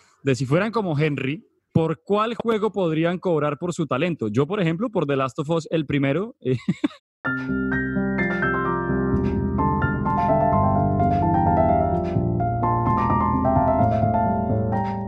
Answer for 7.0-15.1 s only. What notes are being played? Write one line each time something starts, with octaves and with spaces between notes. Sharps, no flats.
C3 F6 A6
C2
C2 G6 A#6
G3
F3 A6 C7
F6 A6
C2 E6 G6
C6 E6
F3 A#5 D6
C2
E1
E1
D3 A5 C6
E1 F6 A6
G3 A5 C6
F5 A5
D3 E5 G5
F5 A5
G1 A5 C6
E5 G5
D3 F5
E2 F5
F5
E3 F5 A5
G5 A#5
E2 F5 A5
E5 G5
G3 F5
E5
F3
A#1
F3 F5
A#2 A5 C6
E1 A5 C6
A#5 D6
E1 A#5 D6
A5 C6
C3
E5 G5
E1 F5 A5
E5
A2 F5
E5
A2 F5
F5 A5
G3
A2
G3 G5 A#5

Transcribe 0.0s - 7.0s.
de si fueran como Henry, ¿por cuál juego podrían cobrar por su talento? Yo, por ejemplo, por The Last of Us, el primero, eh,